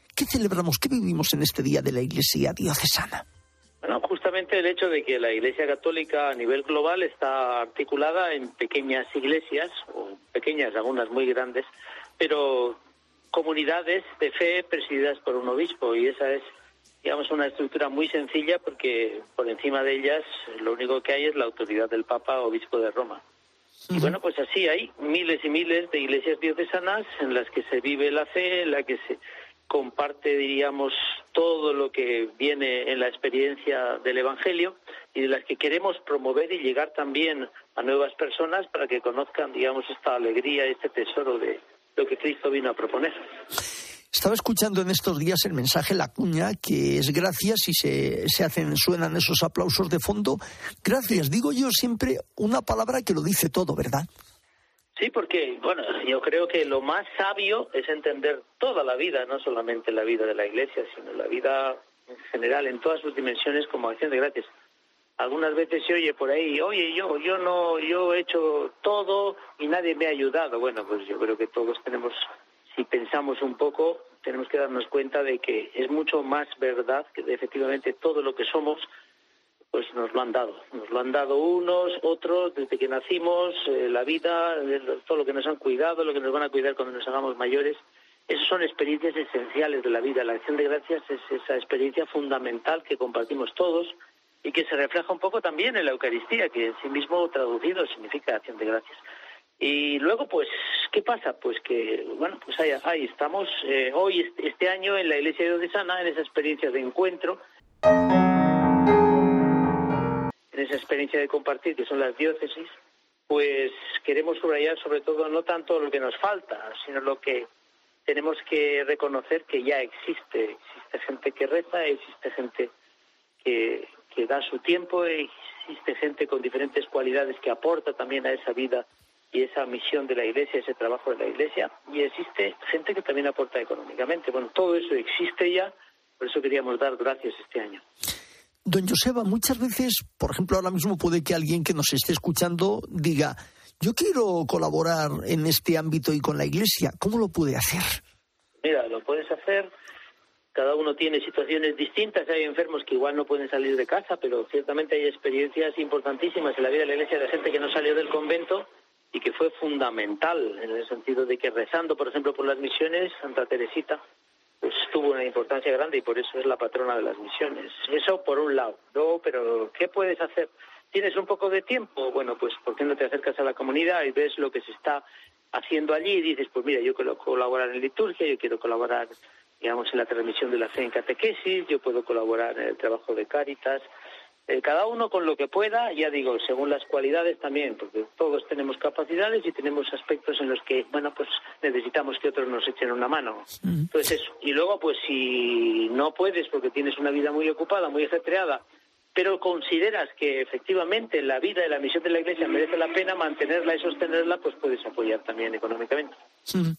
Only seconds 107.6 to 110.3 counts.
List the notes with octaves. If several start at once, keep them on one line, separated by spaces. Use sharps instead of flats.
F2 D#5
F#3
D#3
F2
F2 G#4
F#3
D#3
F2
C2 A#4